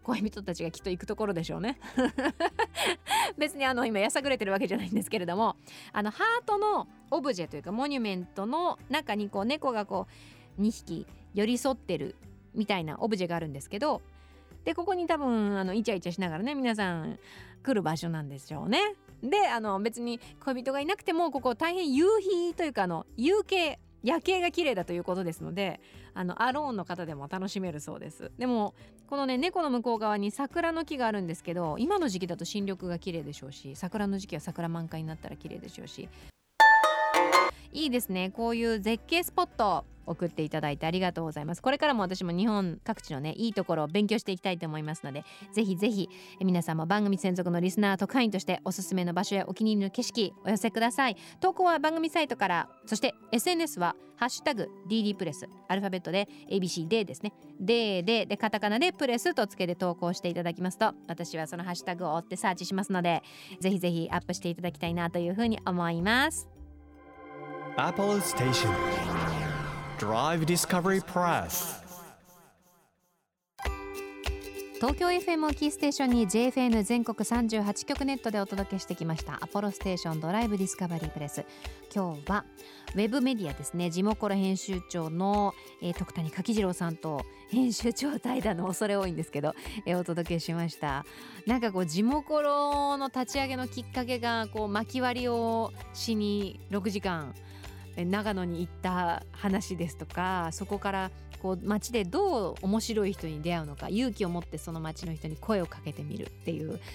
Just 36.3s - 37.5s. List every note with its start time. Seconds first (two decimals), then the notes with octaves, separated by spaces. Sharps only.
36.60 A5
36.84 D#5
37.14 D#3 F3
37.33 F#3 B3 C6